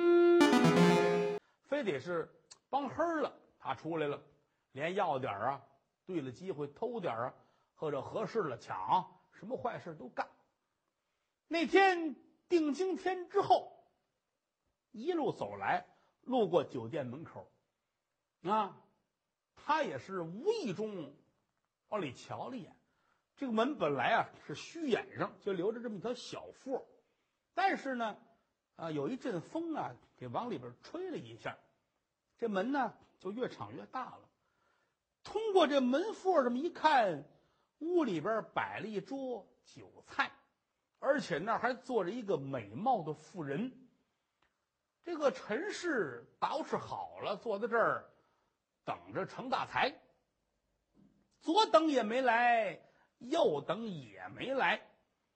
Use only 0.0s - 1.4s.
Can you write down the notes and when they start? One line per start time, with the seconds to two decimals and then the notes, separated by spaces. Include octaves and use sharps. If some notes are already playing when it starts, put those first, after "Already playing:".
Already playing: F4
0.41 D4 G#4
0.53 B3
0.64 E3
0.76 F3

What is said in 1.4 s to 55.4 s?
非得是帮黑了，他出来了，连要点啊，对了机会偷点啊，或者合适了抢，什么坏事都干。那天。定经天之后，一路走来，路过酒店门口，啊，他也是无意中往里瞧了一眼。这个门本来啊是虚掩上，就留着这么一条小缝，但是呢，啊，有一阵风啊，给往里边吹了一下，这门呢就越敞越大了。通过这门缝这么一看，屋里边摆了一桌酒菜。而且那儿还坐着一个美貌的妇人。这个陈氏捯饬好了，坐在这儿等着成大财。左等也没来，右等也没来。